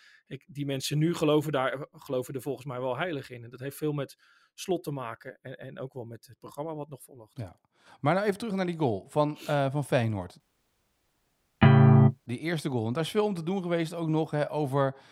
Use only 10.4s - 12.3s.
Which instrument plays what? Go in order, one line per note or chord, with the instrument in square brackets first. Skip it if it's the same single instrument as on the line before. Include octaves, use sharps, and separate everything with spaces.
[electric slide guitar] A2 C#3 G4